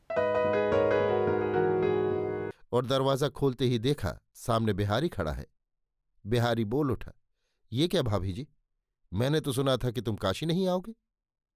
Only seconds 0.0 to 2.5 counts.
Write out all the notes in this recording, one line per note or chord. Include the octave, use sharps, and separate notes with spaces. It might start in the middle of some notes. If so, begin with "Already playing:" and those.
E5
G#2 B4 D#5
B4 D#5
G#2
G#4 B4
G#2 A#4 C#5
G#4 B4
G#2
F#4 A#4
G#2 A#4
G#4
E3 F#4 A#4
G#2 G#4
G#2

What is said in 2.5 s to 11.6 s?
और दरवाज़ा खोलते ही देखा सामने बिहारी खड़ा है। बिहारी बोल उठा, ये क्या भाभी जी? मैंने तो सुना था कि तुम काशी नहीं आओगे?